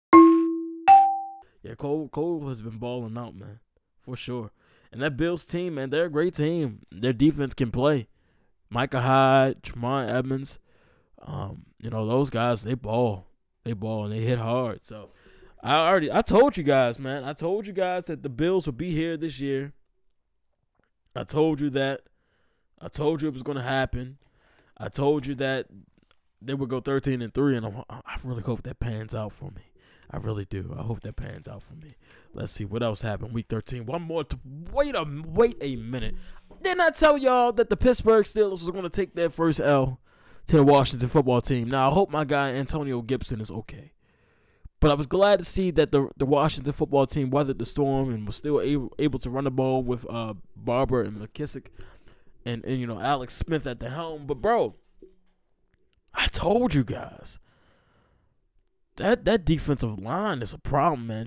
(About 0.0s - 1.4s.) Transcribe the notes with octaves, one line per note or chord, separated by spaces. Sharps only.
E4
G5